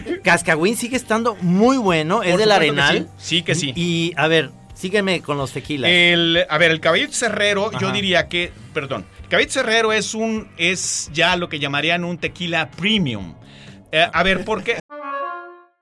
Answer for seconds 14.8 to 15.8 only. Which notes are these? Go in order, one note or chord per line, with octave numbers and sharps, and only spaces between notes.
D4
C#4
C#5
F4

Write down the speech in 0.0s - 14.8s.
Cascagüín sigue estando muy bueno, es del que Arenal. sí. Sí que sí. Y, a ver, sígueme con los tequilas. El, a ver, el caballito cerrero, yo diría que, perdón, el caballito cerrero es un, es ya lo que llamarían un tequila premium. Eh, a ver, ¿por qué?